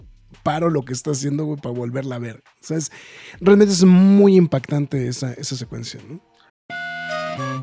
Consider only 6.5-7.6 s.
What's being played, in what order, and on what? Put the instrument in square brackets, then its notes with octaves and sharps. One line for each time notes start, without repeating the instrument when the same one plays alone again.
[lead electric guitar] E2 F5 [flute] F#6
[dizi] D#5
[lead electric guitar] C3 [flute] C#5 [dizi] D6